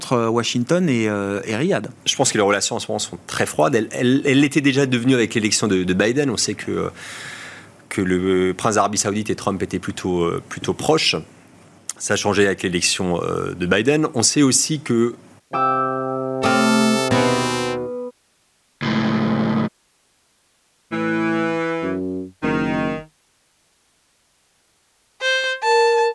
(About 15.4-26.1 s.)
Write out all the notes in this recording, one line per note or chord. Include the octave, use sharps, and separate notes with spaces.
C3 G5 D6 E6
A3 C4 A4 D6 D#6 F6
D#2 B2 B3 C4
C#2 A2
A2 E3
F#2
F#1 D#3
C5
A#4 A5